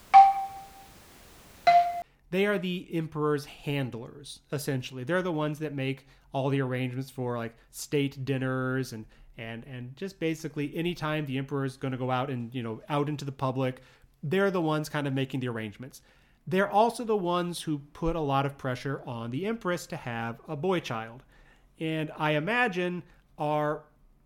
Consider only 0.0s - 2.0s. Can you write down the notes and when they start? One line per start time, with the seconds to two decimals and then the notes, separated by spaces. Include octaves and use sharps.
0.14 G5
1.67 F5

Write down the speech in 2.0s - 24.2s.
they are the emperor's handlers essentially they're the ones that make all the arrangements for like state dinners and and and just basically anytime the emperor is going to go out and you know out into the public they're the ones kind of making the arrangements. They're also the ones who put a lot of pressure on the empress to have a boy child. And i imagine are